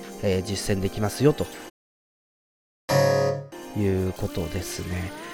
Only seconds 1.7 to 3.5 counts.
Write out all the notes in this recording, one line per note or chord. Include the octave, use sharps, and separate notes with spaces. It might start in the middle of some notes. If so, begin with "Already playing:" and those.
G#2 C#3 F#3